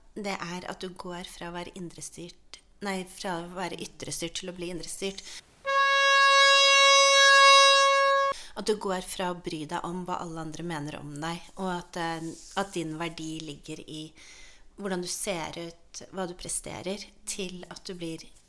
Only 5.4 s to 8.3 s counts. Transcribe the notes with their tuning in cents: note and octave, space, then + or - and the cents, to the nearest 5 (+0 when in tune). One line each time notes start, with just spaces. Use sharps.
C#5 -10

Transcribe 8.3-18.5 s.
At du går fra å bry deg om hva alle andre mener om deg, og at, eh, at din verdi ligger i hvordan du ser ut, hva du presterer, til at du blir